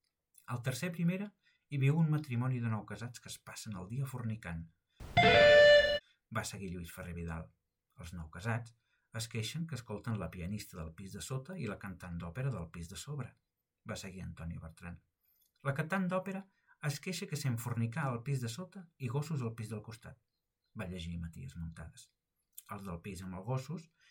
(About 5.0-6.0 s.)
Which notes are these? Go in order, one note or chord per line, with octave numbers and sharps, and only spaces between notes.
F5
A4
B4
D5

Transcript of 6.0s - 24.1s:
va seguir Lluís Ferrer Vidal. Els nou casats es queixen que escolten la pianista del pis de sota i la cantant d'òpera del pis de sobre, va seguir Antoni Bertran. La cantant d'òpera es queixa que sent fornicar al pis de sota i gossos al pis del costat, va llegir Matías Muntades. Els del pis amb els gossos